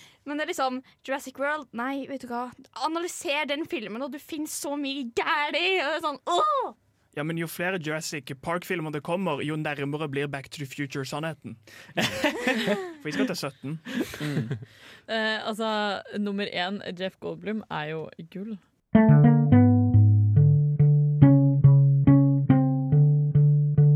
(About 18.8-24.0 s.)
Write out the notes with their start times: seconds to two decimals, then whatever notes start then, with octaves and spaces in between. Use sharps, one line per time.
18.95 A3
19.08 D3
19.24 A#3
19.52 G#2 B3
19.94 G#2
20.36 D3
20.79 D3
21.22 C#3 C#4
21.64 C#3
22.07 C#3 C#4
22.49 C#3 C4
22.92 D3
23.35 D3
23.78 D3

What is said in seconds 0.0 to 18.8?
Men det er liksom Jurassic World Nei, vet du hva. Analyser den filmen, og du finner så mye galt i. Sånn, åh! Ja, men Jo flere Jurassic Park-filmer det kommer, jo nærmere blir Back to the Future-sannheten. For vi skal til 17. Eh, altså, nummer én, Jeff Goldblum, er jo gull.